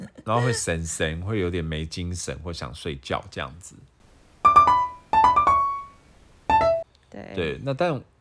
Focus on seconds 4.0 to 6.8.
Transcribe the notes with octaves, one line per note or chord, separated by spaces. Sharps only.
D6
D6
B5
A5
B5
D6
C#6
A5
E5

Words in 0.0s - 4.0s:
然后会神神，会有点没精神，或想睡觉这样子。